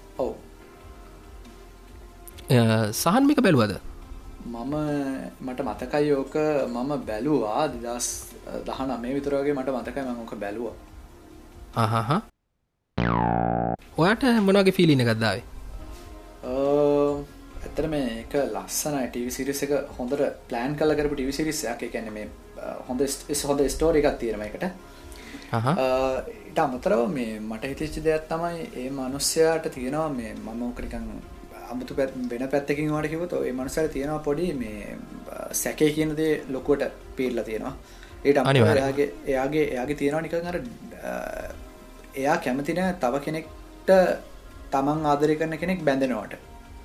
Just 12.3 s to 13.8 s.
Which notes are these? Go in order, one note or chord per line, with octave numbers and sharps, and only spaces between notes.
A#1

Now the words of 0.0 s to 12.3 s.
ඔව. සහන්මික බැලුවද? මම මට මතකයි ඕක. මම බැලුවා දිදස් දහන මේ විතරගේ මට මතකයි මංක බැලුව. අහහ.